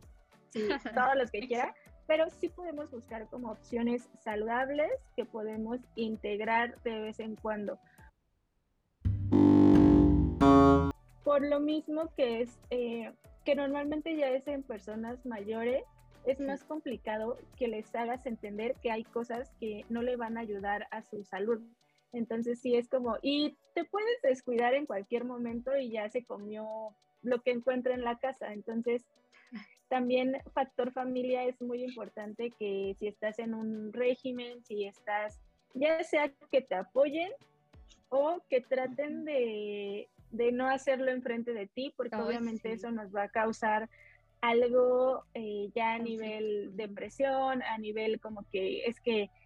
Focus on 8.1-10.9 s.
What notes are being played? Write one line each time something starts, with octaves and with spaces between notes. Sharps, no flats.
G2
G1
B1 E2
E2 C#3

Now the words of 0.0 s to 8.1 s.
sí, todos los que quiera, pero sí podemos buscar como opciones saludables que podemos integrar de vez en cuando.